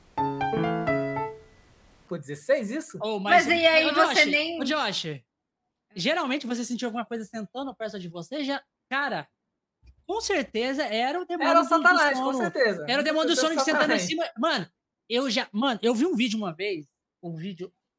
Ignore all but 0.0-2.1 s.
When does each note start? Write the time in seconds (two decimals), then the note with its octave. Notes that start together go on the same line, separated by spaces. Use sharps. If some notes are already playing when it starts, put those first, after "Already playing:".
0.18 C#3 A5
0.41 G5
0.53 E3 A3
0.64 F5
0.87 C#3 E5
1.16 A4